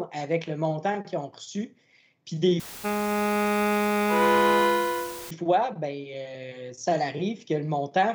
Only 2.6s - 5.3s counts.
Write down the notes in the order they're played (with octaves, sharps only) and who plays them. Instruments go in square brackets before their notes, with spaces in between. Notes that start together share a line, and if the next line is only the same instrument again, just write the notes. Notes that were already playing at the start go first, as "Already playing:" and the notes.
[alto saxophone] G#3
[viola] F4 B4